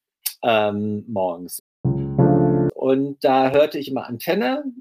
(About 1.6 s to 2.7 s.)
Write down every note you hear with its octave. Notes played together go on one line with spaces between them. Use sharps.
C#2
C#3 F3 A3 D4